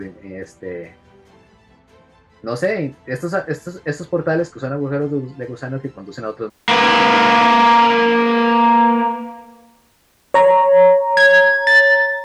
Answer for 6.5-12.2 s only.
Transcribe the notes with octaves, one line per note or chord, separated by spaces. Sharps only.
A#3 B4
C#5 A#5
G#6
A6